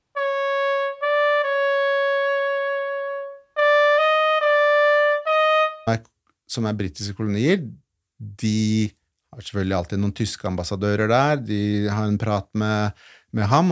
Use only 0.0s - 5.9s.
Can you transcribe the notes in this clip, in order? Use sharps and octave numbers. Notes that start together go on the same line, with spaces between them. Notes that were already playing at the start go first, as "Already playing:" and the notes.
C#5
D5
C#5
D5
D#5
D5
D#5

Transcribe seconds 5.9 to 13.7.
er, som er britiske kolonier, de har selvfølgelig alltid noen tyske ambassadører der, de har en prat med, med ham